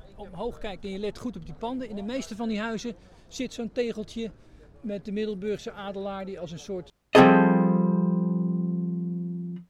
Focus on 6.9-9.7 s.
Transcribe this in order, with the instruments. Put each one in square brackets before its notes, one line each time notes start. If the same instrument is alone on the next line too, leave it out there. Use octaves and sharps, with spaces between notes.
[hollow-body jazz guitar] F3 G3 C4 G#4 A4 D#5